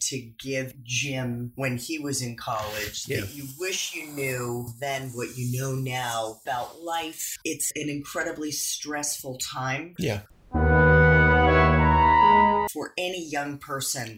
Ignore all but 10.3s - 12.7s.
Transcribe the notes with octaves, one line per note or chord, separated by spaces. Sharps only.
D#2 B3 F#5
E4 B4 C#5
A#5 B5
G#3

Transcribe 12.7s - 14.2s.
for any young person.